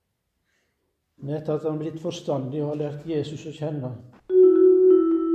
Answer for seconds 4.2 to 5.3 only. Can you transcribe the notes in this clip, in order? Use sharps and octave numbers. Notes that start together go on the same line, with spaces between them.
F#4
E4
F#4
E4
E4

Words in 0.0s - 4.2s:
Men etter at han blitt forstandig og har lært Jesus å kjenne,